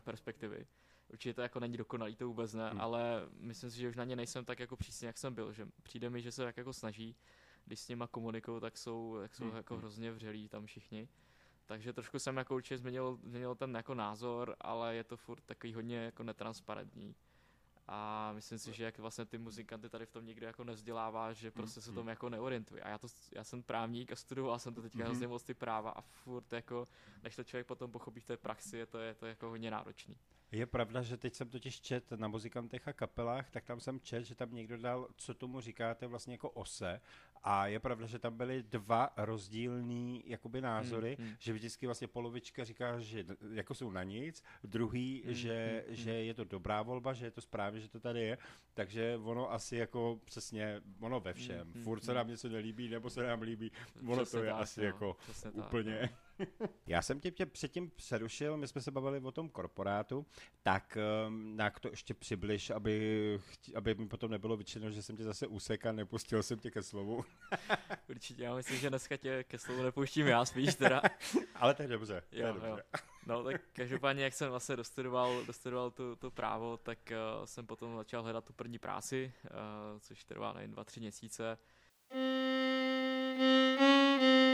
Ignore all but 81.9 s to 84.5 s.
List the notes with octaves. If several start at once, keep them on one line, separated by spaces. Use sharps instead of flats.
C4
C4
C#4
C4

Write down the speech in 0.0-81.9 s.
perspektivy. Určitě to jako není dokonalý, to vůbec ne, Hmm. ale myslím si, že už na ně nejsem tak jako přísně, jak jsem byl, že přijde mi, že se tak jako snaží, když s nima komunikují, tak jsou, tak jsou Hmm, jako hmm. hrozně vřelí tam všichni. Takže trošku jsem jako určitě změnil, změnil ten jako názor, ale je to furt takový hodně jako netransparentní. A myslím si, že jak vlastně ty muzikanty tady v tom nikdo jako nevzdělává, že prostě se mm. tomu jako neorientuje. A já, to, já jsem právník a studoval jsem to teďka Mhm. hrozně moc ty práva a furt jako, než to člověk potom pochopí v té praxi, je to, je to jako hodně náročný. Je pravda, že teď jsem totiž čet na muzikantech a kapelách, tak tam jsem čet, že tam někdo dal, co tomu říkáte vlastně jako ose a je pravda, že tam byly dva rozdílný jakoby názory, Hmm, hmm. že vždycky vlastně polovička říká, že jako jsou na nic, druhý, Hmm, že, hmm, že je to dobrá volba, že je to správně, že to tady je, takže ono asi jako přesně, ono ve všem, Hmm, furt se nám něco nelíbí, nebo se nám líbí, ono Přesně to je tak, asi no, jako přesně tak, úplně... Já jsem tě, tě předtím přerušil, my jsme se bavili o tom korporátu, tak um, nějak to ještě přibliž, aby, aby mi potom nebylo vyčeno, že jsem tě zase úsek a nepustil jsem tě ke slovu. Určitě, já myslím, že dneska tě ke slovu nepouštím já spíš teda. Ale to je dobře. To je Jo, dobře. jo. No tak každopádně, jak jsem vlastně dostudoval, dostudoval tu, to právo, tak uh, jsem potom začal hledat tu první práci, uh, což trvá nevím, dva, tři měsíce